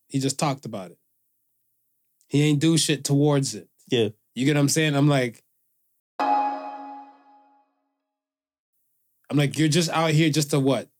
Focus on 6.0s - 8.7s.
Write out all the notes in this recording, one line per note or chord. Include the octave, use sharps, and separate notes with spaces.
C#4 D#5 G#5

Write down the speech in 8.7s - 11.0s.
I'm like, you're just out here just to what?